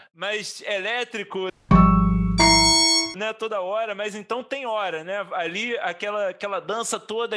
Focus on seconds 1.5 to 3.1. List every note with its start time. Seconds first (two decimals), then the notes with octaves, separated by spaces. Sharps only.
1.71 G#1 F3 G3 C#6 E6
2.39 E4 A#5 C#6 C7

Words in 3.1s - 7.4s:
né, toda hora. Mas então tem hora, né? Ali aquela aquela dança toda,